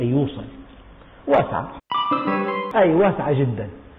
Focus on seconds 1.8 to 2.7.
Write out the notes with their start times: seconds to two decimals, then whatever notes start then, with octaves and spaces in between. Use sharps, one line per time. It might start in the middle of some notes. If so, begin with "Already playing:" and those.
1.92 B5 D6
2.11 D4 C5 E6
2.27 G3 B4 C#5
2.48 C6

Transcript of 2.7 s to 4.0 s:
آية واسعة جدا.